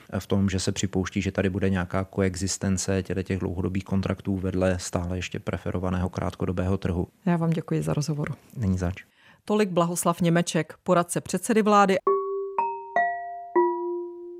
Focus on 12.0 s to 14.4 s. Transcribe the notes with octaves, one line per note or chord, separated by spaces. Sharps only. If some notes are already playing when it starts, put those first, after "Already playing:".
G4
A#5
F5
F4